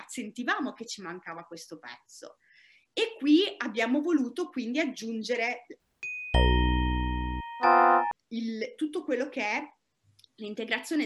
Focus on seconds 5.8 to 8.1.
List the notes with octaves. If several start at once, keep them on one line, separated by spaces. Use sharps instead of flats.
D#7
B1 A#5 A#6 G7
B3 C4 F4 G#5 A#5 A6